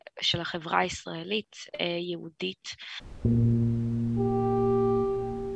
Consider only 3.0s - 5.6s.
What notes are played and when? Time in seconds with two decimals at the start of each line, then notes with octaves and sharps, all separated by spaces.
3.25 A#2
4.19 G4